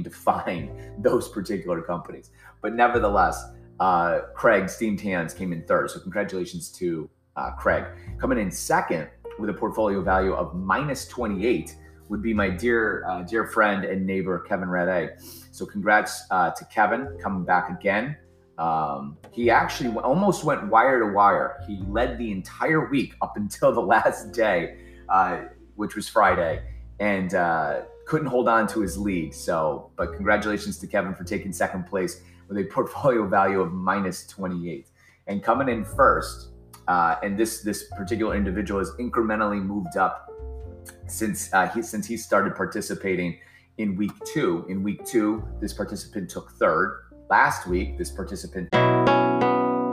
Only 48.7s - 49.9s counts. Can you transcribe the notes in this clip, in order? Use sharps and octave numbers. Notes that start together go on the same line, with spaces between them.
B2 F#3 E4
C#4
B3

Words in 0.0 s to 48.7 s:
to find those particular companies. But nevertheless, uh, Craig Steamed Hams came in third. So congratulations to uh, Craig. Coming in second with a portfolio value of minus 28 would be my dear uh, dear friend and neighbor Kevin Rade. So congrats uh, to Kevin coming back again. Um, he actually almost went wire to wire. He led the entire week up until the last day, uh, which was Friday, and uh, couldn't hold on to his lead. So, but congratulations to Kevin for taking second place with a portfolio value of minus 28. And coming in first, uh, and this this particular individual has incrementally moved up since uh, he since he started participating in week two. In week two, this participant took third. Last week, this participant